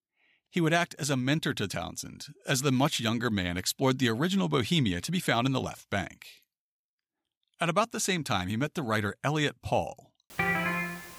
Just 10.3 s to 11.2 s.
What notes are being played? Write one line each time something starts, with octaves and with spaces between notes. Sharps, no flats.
F3 G4
F3 E4
F4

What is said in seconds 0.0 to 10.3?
He would act as a mentor to Townsend as the much younger man explored the original Bohemia to be found in the left bank. At about the same time, he met the writer Elliot Paul,